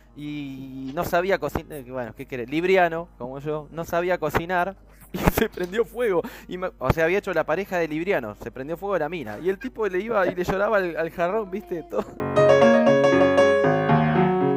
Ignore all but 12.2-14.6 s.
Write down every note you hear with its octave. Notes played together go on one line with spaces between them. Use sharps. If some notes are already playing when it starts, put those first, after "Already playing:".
Already playing: F#1
C#3 D#5
C#5
A#3 C#5
D#5
C#3 C#5
C#5
F#2
C#5
G#3 C#5
G#1
D#2
F#3
C#3